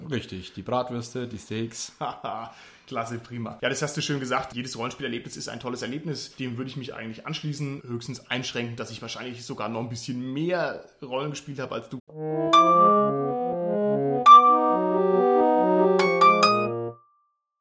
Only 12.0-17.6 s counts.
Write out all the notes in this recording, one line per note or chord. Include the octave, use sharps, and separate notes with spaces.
D#3
E4
F3 D6
G#3
C#3
B3
F3
G#3
C#3
B3
B3 D6
D#4
F#3
G4
B3
D#4
F#3
G4
F3 C#6
G#3 D6
A#2 D#6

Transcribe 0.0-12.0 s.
Richtig, die Bratwürste, die Steaks. Haha, klasse, prima. Ja, das hast du schön gesagt. Jedes Rollenspielerlebnis ist ein tolles Erlebnis. Dem würde ich mich eigentlich anschließen. Höchstens einschränken, dass ich wahrscheinlich sogar noch ein bisschen mehr Rollen gespielt habe als du